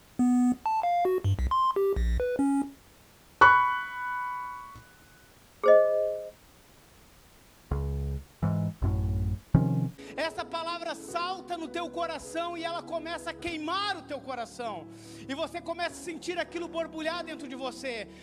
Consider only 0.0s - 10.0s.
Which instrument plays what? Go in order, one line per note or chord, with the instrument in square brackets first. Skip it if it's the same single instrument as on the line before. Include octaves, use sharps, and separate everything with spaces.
[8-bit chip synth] B3
A5
F5
F#4
G2
B1
C6
G4
A#1
B4
C#4
[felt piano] B5 C#6 F#6
[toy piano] G#4 C5 D#5
[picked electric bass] C#2
G#2 E3
A1 F#2 A2
C3 D#3 F3 C#4